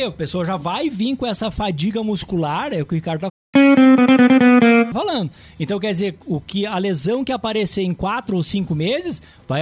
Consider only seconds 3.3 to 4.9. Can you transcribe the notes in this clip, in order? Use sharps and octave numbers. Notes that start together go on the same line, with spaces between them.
C#4
C4
B3
C4
B3
C4
B3
A#3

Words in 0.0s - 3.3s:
A pessoa já vai vir com essa fadiga muscular, é o que o Ricardo tá